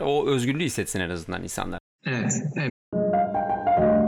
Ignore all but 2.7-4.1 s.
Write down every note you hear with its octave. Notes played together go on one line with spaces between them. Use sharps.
G2 F3 G#3 D#5
F5
G5
G5
F5
D2 D3 G3 D#5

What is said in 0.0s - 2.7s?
O özgürlüğü hissetsin en azından insanlar. Evet. evet.